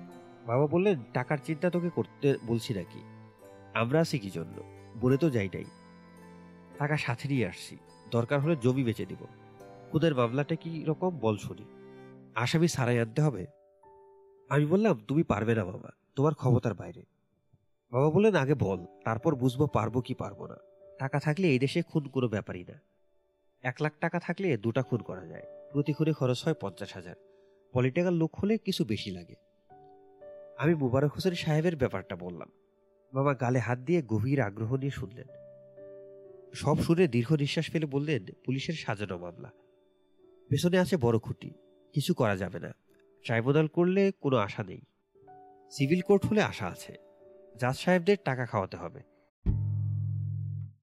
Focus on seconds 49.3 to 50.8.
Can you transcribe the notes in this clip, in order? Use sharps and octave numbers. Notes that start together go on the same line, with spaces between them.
G#2 D3